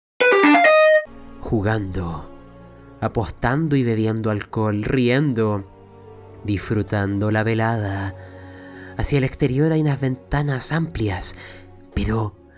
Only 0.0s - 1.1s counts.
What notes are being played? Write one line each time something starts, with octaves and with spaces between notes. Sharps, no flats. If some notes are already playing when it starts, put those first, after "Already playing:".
B4
G4
D4
F5
D#5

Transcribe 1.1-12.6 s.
jugando, apostando y bebiendo alcohol, riendo, disfrutando la velada. Hacia el exterior hay unas ventanas amplias, pero